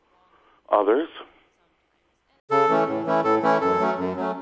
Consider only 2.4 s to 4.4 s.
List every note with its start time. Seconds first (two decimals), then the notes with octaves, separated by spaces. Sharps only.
2.51 C#3 A4
2.69 E3 A3 C#4
2.88 A2
3.06 E3 A3 C#4 E4
3.24 A2 A4
3.43 E3 A3 C#4 E4
3.61 F#2 A4
3.80 F#3 A3 C#4
3.98 F#2
4.16 F#3 A3 C#4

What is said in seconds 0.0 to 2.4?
Others